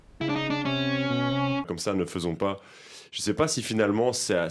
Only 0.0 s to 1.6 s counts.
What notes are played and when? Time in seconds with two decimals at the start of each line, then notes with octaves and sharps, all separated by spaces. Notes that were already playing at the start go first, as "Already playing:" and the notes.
0.21 C#3 E4
0.29 D4
0.36 D#4
0.50 D4
0.65 C3 C#4
1.10 B2
1.31 C3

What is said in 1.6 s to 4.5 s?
comme ça, ne faisons pas. Je sais pas si finalement ça,